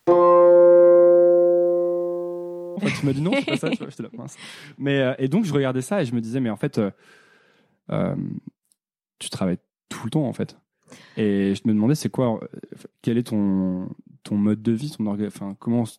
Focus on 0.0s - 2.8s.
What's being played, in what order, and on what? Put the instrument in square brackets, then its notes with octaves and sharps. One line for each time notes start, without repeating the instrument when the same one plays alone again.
[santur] F3 C6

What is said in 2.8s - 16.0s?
Enfin, tu m'as dit non, c'est pas ça. Tu vois, j'étais là, mince. Mais euh, et donc je regardais ça et je me disais, mais en fait, euh, euh, tu travailles tout le temps en fait. Et je me demandais, c'est quoi, quel est ton ton mode de vie, ton orga- enfin comment